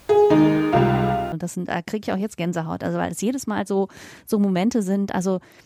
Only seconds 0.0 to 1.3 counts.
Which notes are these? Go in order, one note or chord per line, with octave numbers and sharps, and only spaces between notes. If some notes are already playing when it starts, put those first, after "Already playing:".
G#4
D#2 D#3 G#3 D#4
C#2 C3 G3 F4